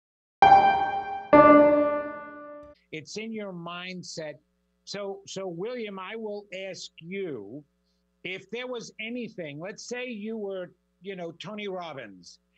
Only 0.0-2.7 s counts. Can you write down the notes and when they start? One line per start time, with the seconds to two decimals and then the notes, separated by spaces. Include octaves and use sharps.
0.42 G5
1.33 D4